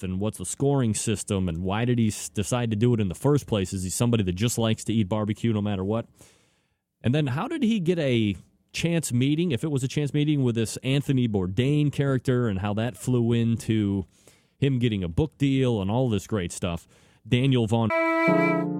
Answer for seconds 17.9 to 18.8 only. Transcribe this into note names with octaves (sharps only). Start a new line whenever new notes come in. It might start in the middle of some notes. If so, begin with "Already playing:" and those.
Already playing: E4
D3 F3 G#3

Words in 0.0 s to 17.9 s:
and what's the scoring system, and why did he decide to do it in the first place? Is he somebody that just likes to eat barbecue no matter what? And then how did he get a chance meeting, if it was a chance meeting with this Anthony Bourdain character, and how that flew into him getting a book deal and all this great stuff? Daniel Vaughn,